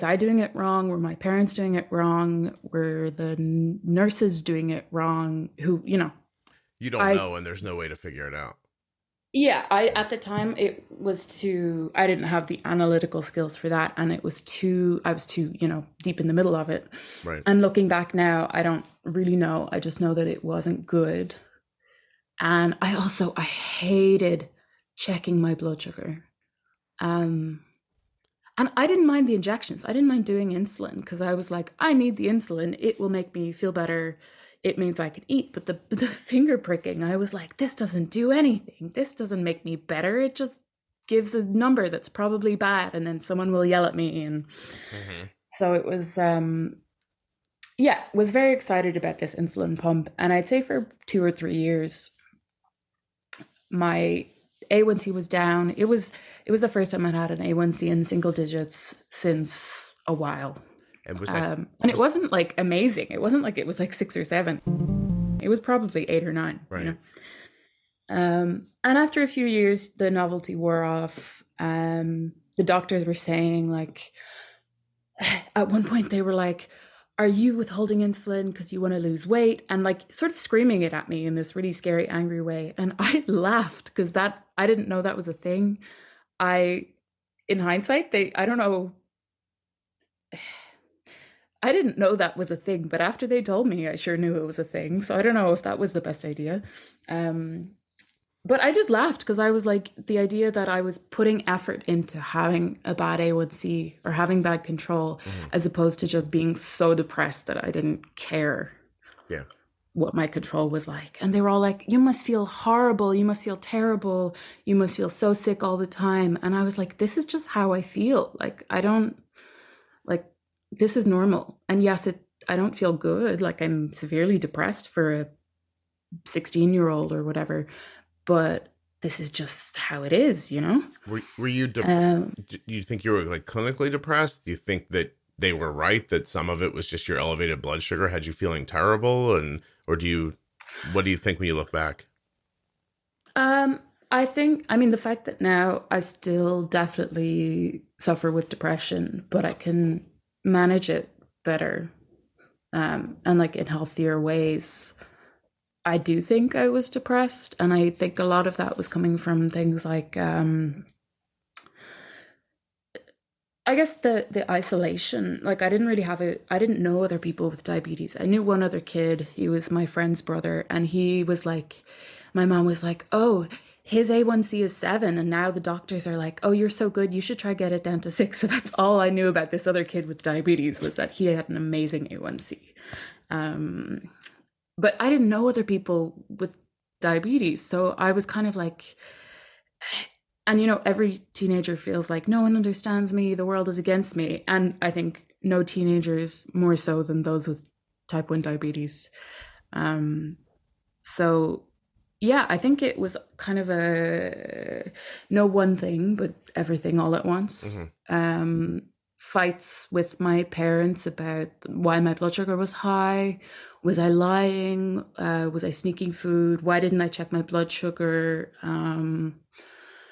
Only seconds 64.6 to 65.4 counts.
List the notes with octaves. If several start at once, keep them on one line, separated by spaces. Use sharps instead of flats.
D3 F3
F3
A1 G3
A1 F3